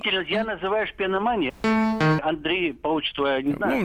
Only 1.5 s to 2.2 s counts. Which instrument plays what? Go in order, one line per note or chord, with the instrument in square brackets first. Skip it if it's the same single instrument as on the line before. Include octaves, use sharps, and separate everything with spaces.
[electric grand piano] A3
D#3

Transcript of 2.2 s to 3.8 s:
Андрей, по отчеству я не знаю.